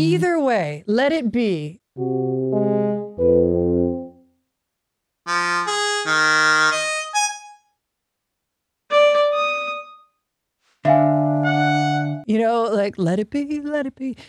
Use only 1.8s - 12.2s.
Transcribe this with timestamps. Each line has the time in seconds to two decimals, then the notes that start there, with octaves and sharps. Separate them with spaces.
1.98 C3 F#4
2.53 G#3
3.19 F2 B4
3.53 C4
5.27 F3
5.67 G#4
6.07 D#3
6.72 D#5
7.15 G#5
8.91 D5
9.34 D#6
10.85 D3 D4 E5 F5 G#5
11.45 F#5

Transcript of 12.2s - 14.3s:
You know, like let it be, let it be.